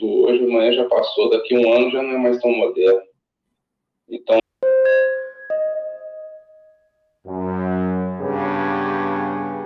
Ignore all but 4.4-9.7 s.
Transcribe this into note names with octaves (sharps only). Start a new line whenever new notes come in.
C5
G#6
D#5
F#2
G2 C#3 B3 G4 G#4